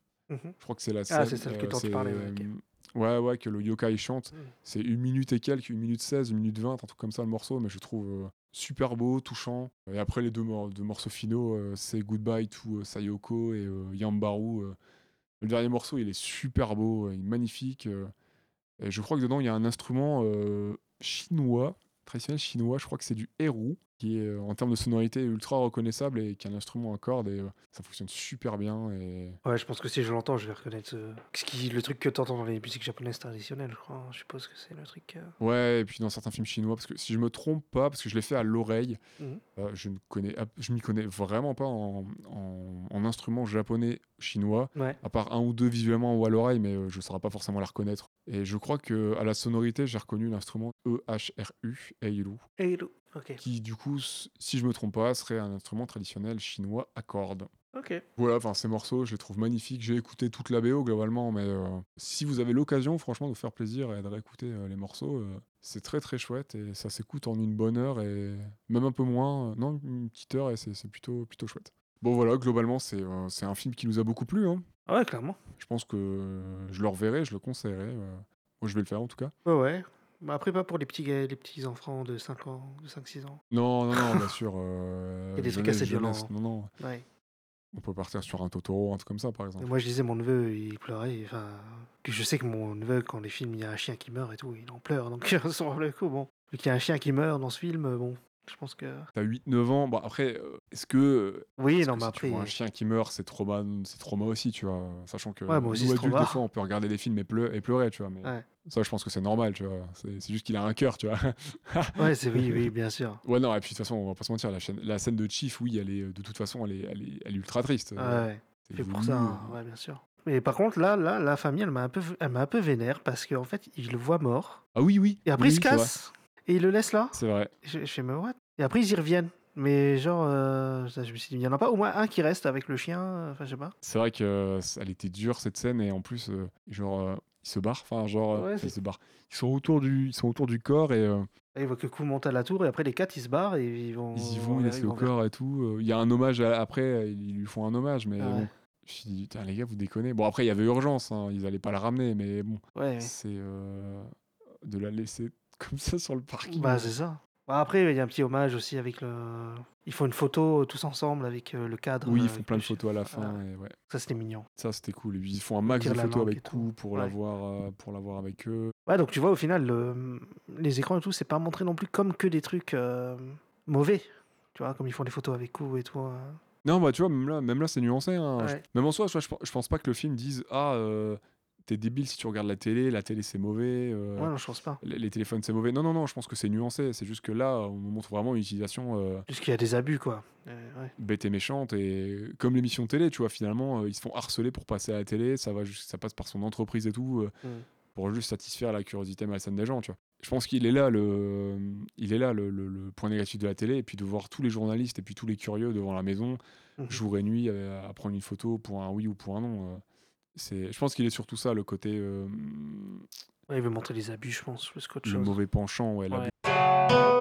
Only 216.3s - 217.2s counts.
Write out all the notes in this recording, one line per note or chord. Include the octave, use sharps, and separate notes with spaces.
C#3 F#3 A3
B3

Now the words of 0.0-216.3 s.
Mhm. Je crois que c'est la scène. Ah, c'est celle que dont tu parlais, ouais, ok. euh, ouais, ouais, que le yokai chante. Mm. C'est une minute et quelques, une minute 16, une minute 20, un truc comme ça le morceau, mais je trouve euh, super beau, touchant. Et après les deux, mor- deux morceaux finaux, euh, c'est Goodbye to euh, Sayoko et euh, Yambaru. Le dernier morceau, il est super beau, il est magnifique. et je crois que dedans, il y a un instrument chinois, traditionnel chinois, je crois que c'est du héros, qui est euh, en termes de sonorité ultra reconnaissable et qui a un instrument à cordes et euh, ça fonctionne super bien. Et Ouais, je pense que si je l'entends, je vais reconnaître ce qui, le truc que t'entends dans les musiques japonaises traditionnelles, je crois. Je suppose que c'est le truc. euh, Ouais, et puis dans certains films chinois, parce que si je me trompe pas, parce que je l'ai fait à l'oreille, Mhm. euh, je ne connais, je m'y connais vraiment pas en, en, en instruments japonais chinois, Ouais. à part un ou deux visuellement ou à l'oreille, mais je ne saurais pas forcément la reconnaître. Et je crois que à la sonorité, j'ai reconnu l'instrument E EHRU, Eiru. Qui du coup, si je me trompe pas, serait un instrument traditionnel chinois à cordes. Ok. Voilà, enfin ces morceaux, je les trouve magnifiques. J'ai écouté toute la BO globalement, mais euh, si vous avez l'occasion, franchement, de vous faire plaisir et de réécouter euh, les morceaux, euh, c'est très très chouette et ça s'écoute en une bonne heure et même un peu moins, non, une petite heure et c'est plutôt plutôt chouette. Bon voilà, globalement, c'est un film qui nous a beaucoup plu. hein. Ah ouais, clairement. Je pense que je le reverrai, je le conseillerais. euh. Moi, je vais le faire en tout cas. Ouais, ouais. Bah après, pas pour les petits, les petits enfants de 5 ans, de 5-6 ans. Non, non, non, bien sûr. euh, Il y a des trucs assez violents, hein. Non, non. Ouais. On peut partir sur un Totoro, un truc comme ça, par Et exemple. moi, je disais, mon neveu, il pleurait. Enfin, je sais que mon neveu, quand les films, il y a un chien qui meurt et tout, il en pleure. Donc, sur le coup, bon. Vu qu'il y a un chien qui meurt dans ce film, bon, je pense que. T'as 8-9 ans. Bon, après, euh, est-ce que Oui, non, que mais si après. tu vois un chien qui meurt, c'est trauma, c'est trauma aussi, tu vois. Sachant que Ouais, aussi, nous c'est adultes, des fois, on peut regarder des films et, pleu- et pleurer, tu vois. Mais Ouais. ça, je pense que c'est normal, tu vois. C'est juste qu'il a un cœur, tu vois. Ouais, c'est oui, oui, bien sûr. ouais, non, et puis de toute façon, on va pas se mentir, la, chaîne- la scène de Chief, oui, elle est, de toute façon, elle est, elle est, elle est ultra triste. Ouais, C'est c'est pour ça, euh, hein, ouais, bien sûr. Mais par contre, là, là, la famille, elle m'a un peu, elle m'a un peu vénère parce qu'en fait, il le voit mort. Ah oui, oui. Et après, oui, il se casse. Et il le laisse là. C'est vrai. Je, je fais, mais what? Et après, ils y reviennent. Mais genre, euh, je me suis dit, il n'y en a pas au moins un qui reste avec le chien. euh, Enfin, je sais pas. C'est vrai que euh, était dure, cette scène, et en plus, euh, genre, ils se barrent, enfin, genre, Ouais, ils se barrent. Ils sont autour du, ils sont autour du corps, et Et il voit que Kou monte à la tour et après, les quatre, ils se barrent et ils vont. ils y vont, ils laissent le corps et tout. Il y a un hommage à- après, ils lui font un hommage, mais Ah bon. Je me suis dit, putain, les gars, vous déconnez. Bon, après, il y avait urgence, hein, ils allaient pas la ramener, mais bon, Ouais, c'est de la laisser comme ça sur le parking. Bah, c'est ça. Bah, après, il y a un petit hommage aussi avec le. Ils font une photo euh, tous ensemble avec euh, le cadre. Oui, euh, ils font avec plein le de photos à la fin. Voilà. et ouais. Ça, c'était mignon. Ça, c'était cool. Ils font un max de photos avec tout. pour Ouais. l'avoir euh, avec eux. Ouais, donc tu vois, au final, le- les écrans et tout, c'est pas montré non plus comme que des trucs euh, mauvais. Tu vois, comme ils font des photos avec coup et tout. euh. Non, bah tu vois, même là, même là c'est nuancé. hein. Ouais. Même en soi, je, je, pense pas que le film dise Ah, euh, t'es débile si tu regardes la télé, la télé c'est mauvais, euh, Ouais, non, je pense pas. les, les téléphones c'est mauvais. Non, non, non, je pense que c'est nuancé. C'est juste que là, on nous montre vraiment une utilisation euh, Juste qu'il y a des abus, quoi. Euh, ouais. bête et méchante. Et comme l'émission télé, tu vois, finalement, euh, ils se font harceler pour passer à la télé. Ça, va, juste- ça passe par son entreprise et tout, Mm. pour juste satisfaire la curiosité malsaine des gens, tu vois. Je pense qu'il est là, le, il est là le, le- le point négatif de la télé. Et puis de voir tous les journalistes et puis tous les curieux devant la maison Mhm. jour et nuit à prendre une photo pour un oui ou pour un non. C'est, je pense qu'il est surtout ça, le côté euh, Ouais, il veut montrer les abus, je pense, plus qu'autre le mauvais penchant, ouais, l'abut.